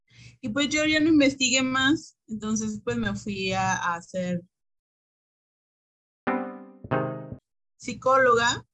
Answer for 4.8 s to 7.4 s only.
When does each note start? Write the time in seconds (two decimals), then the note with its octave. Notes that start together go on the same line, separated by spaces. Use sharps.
6.27 G3 B3 C4 D4
6.91 C3 D#3 G#3 D#4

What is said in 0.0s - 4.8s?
Y pues yo ya no investigué más, entonces pues me fui a, a ser